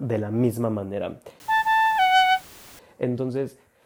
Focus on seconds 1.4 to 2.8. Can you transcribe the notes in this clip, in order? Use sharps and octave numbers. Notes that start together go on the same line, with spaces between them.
A5
A5
F#5